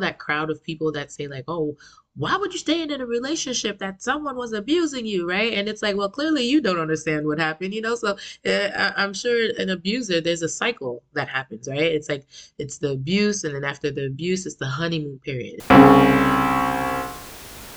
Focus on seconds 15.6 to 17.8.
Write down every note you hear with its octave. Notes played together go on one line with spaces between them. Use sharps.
C2 C#3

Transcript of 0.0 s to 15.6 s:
that crowd of people that say like, oh, why would you stay in a relationship that someone was abusing you, right? And it's like, well, clearly you don't understand what happened, you know. So uh, I'm sure an abuser, there's a cycle that happens, right? It's like it's the abuse, and then after the abuse, it's the honeymoon period.